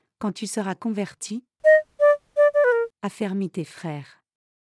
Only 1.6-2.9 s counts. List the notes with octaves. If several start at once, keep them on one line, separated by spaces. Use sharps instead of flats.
D#5
D5
D5
D5
B4
A#4